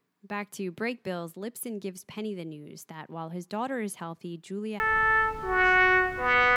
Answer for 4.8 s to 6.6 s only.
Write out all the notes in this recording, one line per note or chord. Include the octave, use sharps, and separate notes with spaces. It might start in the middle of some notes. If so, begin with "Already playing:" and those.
Already playing: A4
F#4
B3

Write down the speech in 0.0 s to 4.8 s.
Back to Brakebills, Lipson gives Penny the news that while his daughter is healthy, Julia